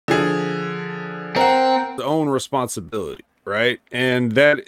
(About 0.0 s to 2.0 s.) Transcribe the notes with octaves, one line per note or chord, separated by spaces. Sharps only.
D3 F3 G#4
C4 A#4 F#5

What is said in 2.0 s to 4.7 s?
own responsibility. right? And that